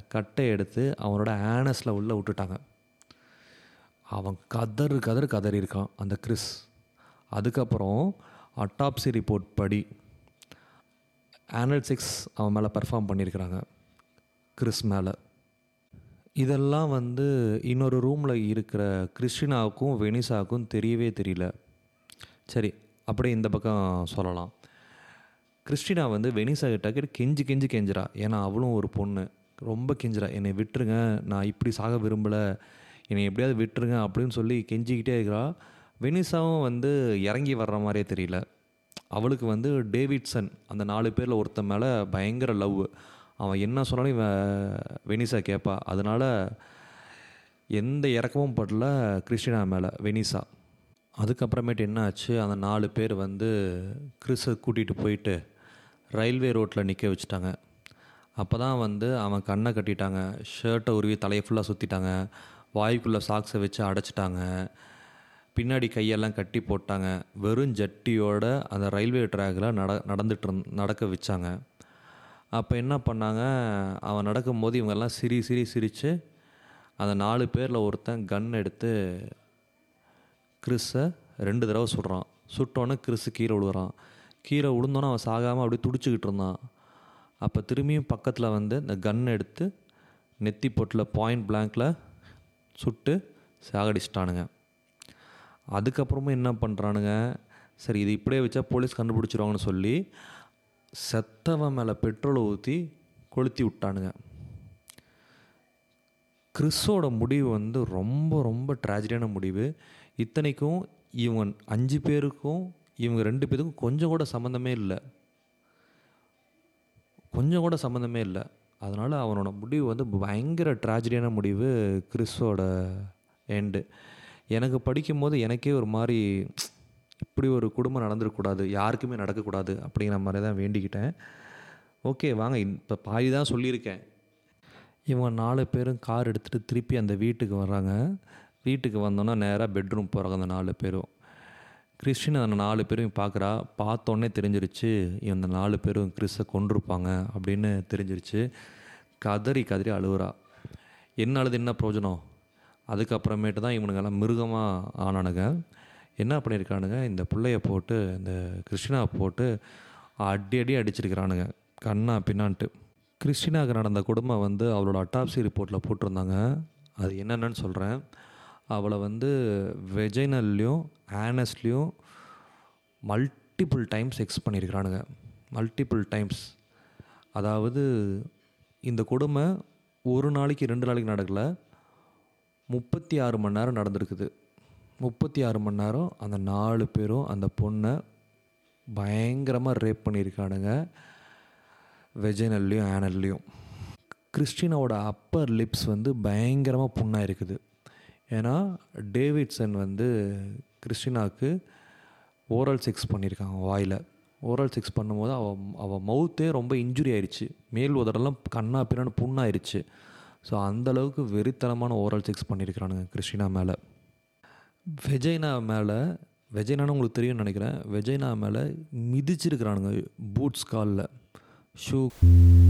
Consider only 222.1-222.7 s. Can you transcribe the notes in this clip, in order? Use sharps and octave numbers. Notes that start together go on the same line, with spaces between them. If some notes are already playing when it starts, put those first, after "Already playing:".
F2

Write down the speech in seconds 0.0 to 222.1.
கட்டை எடுத்து அவனோட ஆனஸில் உள்ளே விட்டுட்டாங்க. அவன் கதறு கதறு கதறி இருக்கான் அந்த கிறிஸ். அதுக்கப்புறம் அட்டாப்சி ரிப்போர்ட் படி ஆனல் சிக்ஸ் அவன் மேலே பர்ஃபார்ம் பண்ணியிருக்கிறாங்க கிறிஸ் மேலே. இதெல்லாம் வந்து இன்னொரு ரூமில் இருக்கிற கிறிஸ்டினாவுக்கும் வெனிசாவுக்கும் தெரியவே தெரியல. சரி அப்படியே இந்த பக்கம் சொல்லலாம். கிறிஸ்டினா வந்து வெனிசா கிட்ட கிட்ட கெஞ்சி கெஞ்சி கெஞ்சிரா ஏன்னா அவளும் ஒரு பொண்ணு. ரொம்ப கெஞ்சிரா என்னை விட்டுருங்க. நான் இப்படி சாக விரும்பலை. என்னை எப்படியாவது விட்டுருங்க அப்படின்னு சொல்லி கெஞ்சிக்கிட்டே இருக்கிறா. வெனிசாவும் வந்து இறங்கி வர்ற மாதிரியே தெரியல. அவளுக்கு வந்து டேவிட்சன் அந்த நாலு பேரில் ஒருத்தன் மேலே பயங்கர லவ். அவன் என்ன சொன்னாலும் இவன் வெனிசா கேட்பா. அதனால் எந்த இறக்கமும் படல கிறிஸ்டினா மேலே வெனிசா. அதுக்கப்புறமேட்டு என்ன ஆச்சு? அந்த நாலு பேர் வந்து கிறிஸை கூட்டிகிட்டு போயிட்டு ரயில்வே ரோட்டில் நிற்க வச்சுட்டாங்க. அப்போ தான் வந்து அவன் கண்ணை கட்டிட்டாங்க ஷர்ட்டை உருவி தலையை ஃபுல்லாக சுற்றிட்டாங்க வாய்க்குள்ளே சாக்ஸை வச்சு அடைச்சிட்டாங்க பின்னாடி கையெல்லாம் கட்டி போட்டாங்க. வெறும் ஜட்டியோட அந்த ரயில்வே ட்ராக்கில் நட நடந்துட்டு நடக்க வச்சாங்க. அப்போ என்ன பண்ணாங்க? அவன் நடக்கும்போது இவங்கெல்லாம் சிரி சிரி சிரித்து அந்த நாலு பேரில் ஒருத்தன் கன் எடுத்து கிறிஸை ரெண்டு தடவை சுடுறான். சுட்டோன்னே கிறிஸு கீழே விழுகிறான். கீழே விழுந்தோன்னே அவன் சாகாமல் அப்படியே துடிச்சுக்கிட்டு இருந்தான். அப்போ திரும்பியும் பக்கத்தில் வந்து இந்த கன் எடுத்து நெத்தி பொட்டில் பாயிண்ட் பிளாங்கில் சுட்டு சாகடிச்சிட்டானுங்க. அதுக்கப்புறமும் என்ன பண்ணுறானுங்க சரி இது இப்படியே வச்சா போலீஸ் கண்டுபிடிச்சிருவாங்கன்னு சொல்லி செத்தவன் மேலே பெட்ரோலை ஊற்றி கொளுத்தி விட்டானுங்க. கிறிஸோட முடிவு வந்து ரொம்ப ரொம்ப ட்ராஜடியான முடிவு. இத்தனைக்கும் இவங்க அஞ்சு பேருக்கும் இவங்க ரெண்டு பேருக்கும் கொஞ்சம் கூட சம்மந்தமே இல்லை. கொஞ்சம் கூட சம்மந்தமே இல்லை. அதனால் அவனோட முடிவு வந்து பயங்கர ட்ராஜடியான முடிவு கிறிஸோட எண்டு எனக்கு படிக்கும்போது எனக்கே ஒரு மாதிரி இப்படி ஒரு குடும்பம் நடந்துருக்கக்கூடாது யாருக்குமே நடக்கக்கூடாது அப்படிங்கிற மாதிரி தான் வேண்டிக்கிட்டேன். ஓகே வாங்க இப்போ பாதி தான் சொல்லியிருக்கேன். இவங்க நாலு பேரும் கார் எடுத்துகிட்டு திருப்பி அந்த வீட்டுக்கு வர்றாங்க. வீட்டுக்கு வந்தோன்னா நேராக பெட்ரூம் போகிறாங்க அந்த நாலு பேரும். கிறிஸ்டின் அந்த நாலு பேரும் பார்க்குறா பார்த்தோன்னே தெரிஞ்சிருச்சு இந்த நாலு பேரும் கிறிஸை கொண்டிருப்பாங்க அப்படின்னு தெரிஞ்சிருச்சு. கதறி கதறி அழுகுறா. என்ன அழுது என்ன பிரயோஜனம்? அதுக்கப்புறமேட்டு தான் இவனுங்கெல்லாம் மிருகமாக ஆனானுங்க. என்ன பண்ணியிருக்கானுங்க? இந்த பிள்ளைய போட்டு இந்த கிறிஸ்டினாவை போட்டு அடி அடி அடிச்சிருக்கிறானுங்க. கண்ணா பின்னான்ட்டு. கிறிஸ்டினாவுக்கு நடந்த குடும்பம் வந்து அவளோட அட்டாப்சி ரிப்போர்ட்டில் போட்டிருந்தாங்க. அது என்னென்னு சொல்கிறேன் அவளை வந்து வெஜைனல்லையும் ஆனஸ்லேயும் மல்டிபிள் டைம்ஸ் எக்ஸ் பண்ணியிருக்கிறானுங்க. மல்டிபிள் டைம்ஸ் அதாவது இந்த கொடுமை ஒரு நாளைக்கு ரெண்டு நாளைக்கு நடக்கல. முப்பத்தி ஆறு மணி நேரம் நடந்திருக்குது. முப்பத்தி ஆறு மணி நேரம் அந்த நாலு பேரும் அந்த பொண்ணை பயங்கரமாக ரேப் பண்ணியிருக்கானுங்க. வெஜைனல்லையும் ஆனல்லையும் கிறிஸ்டினாவோட அப்பர் லிப்ஸ் வந்து பயங்கரமாக புண்ணாக இருக்குது ஏன்னா டேவிட்சன் வந்து கிறிஸ்டினாவுக்கு ஓரல் செக்ஸ் பண்ணியிருக்காங்க வாயில். ஓரல் செக்ஸ் பண்ணும்போது அவள் அவள் மவுத்தே ரொம்ப இன்ஜுரி ஆயிடுச்சு மேல் உதடெல்லாம் கண்ணா பின்னான்னு புண்ணாயிருச்சு. ஸோ அந்தளவுக்கு வெறித்தனமான ஓரல் செக்ஸ் பண்ணியிருக்கிறானுங்க கிறிஸ்டினா மேலே. வெஜைனா மேலே வெஜைனான்னு உங்களுக்கு தெரியும்னு நினைக்கிறேன். வெஜைனா மேலே மிதிச்சிருக்கிறானுங்க. பூட்ஸ் காலில் ஷூ